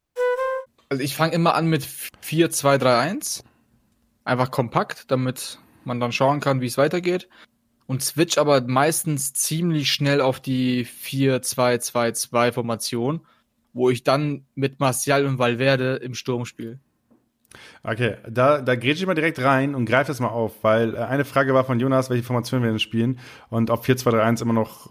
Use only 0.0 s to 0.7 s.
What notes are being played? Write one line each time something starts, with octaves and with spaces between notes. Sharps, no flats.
B4
C5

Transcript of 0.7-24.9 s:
also ich fange immer an mit 4, 2, 3, 1. Einfach kompakt, damit man dann schauen kann, wie es weitergeht. Und switch aber meistens ziemlich schnell auf die 4, 2, 2, 2 Formation, wo ich dann mit Martial und Valverde im Sturm spiele. Okay, da, da grätsch ich mal direkt rein und greife das mal auf, weil äh, eine Frage war von Jonas, welche Formation wir denn spielen und ob 4-2-3-1 immer noch,